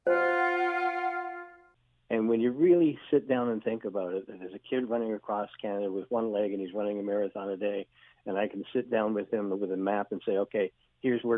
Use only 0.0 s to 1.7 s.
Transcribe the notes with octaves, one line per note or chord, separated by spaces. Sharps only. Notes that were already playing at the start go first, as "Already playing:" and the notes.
F4 C5 F#5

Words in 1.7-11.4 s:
And when you really sit down and think about it, there's a kid running across Canada with one leg and he's running a marathon a day, and I can sit down with him with a map and say, okay, here's where